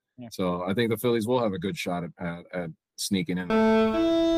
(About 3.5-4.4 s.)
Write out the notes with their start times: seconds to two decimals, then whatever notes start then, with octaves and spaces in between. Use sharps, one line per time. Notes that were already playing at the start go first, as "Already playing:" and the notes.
Already playing: A3
3.94 E4